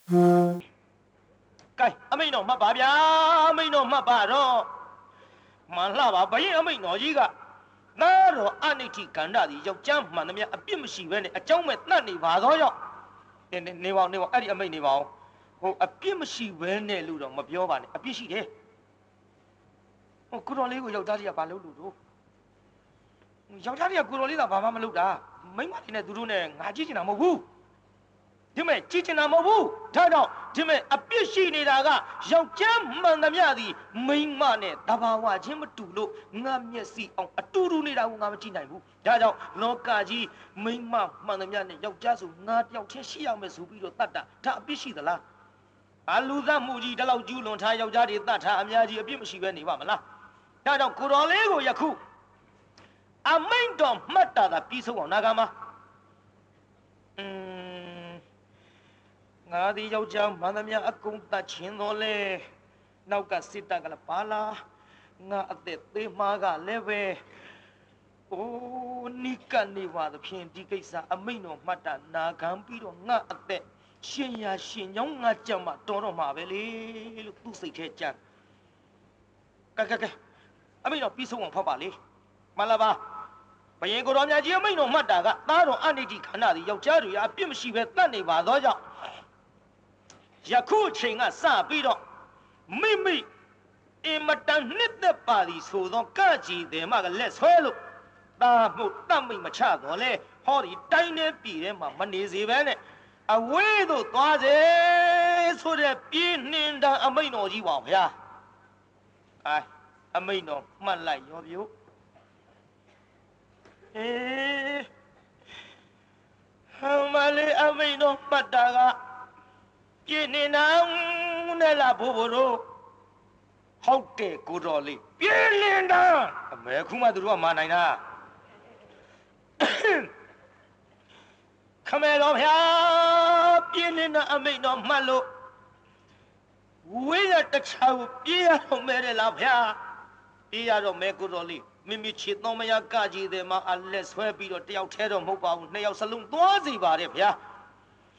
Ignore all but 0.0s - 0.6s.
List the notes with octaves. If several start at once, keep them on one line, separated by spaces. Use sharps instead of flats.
F3